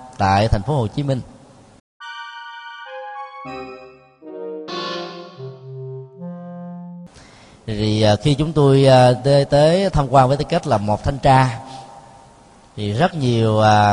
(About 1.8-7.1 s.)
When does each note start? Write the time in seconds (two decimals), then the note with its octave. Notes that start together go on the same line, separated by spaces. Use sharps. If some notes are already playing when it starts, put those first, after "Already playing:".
2.00 A#5 D6 F#6 G6
2.85 C5 G#5
3.14 C#6
3.44 C#2 C4 G4 D#5 E6 D#7
4.23 F#3 D#4 A#4
4.69 F3 G3 F4 F#4
5.38 C3
5.56 C3
6.17 F3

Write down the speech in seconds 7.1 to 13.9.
Thì khi chúng tôi tới tham quan với tư cách là một thanh tra, thì rất nhiều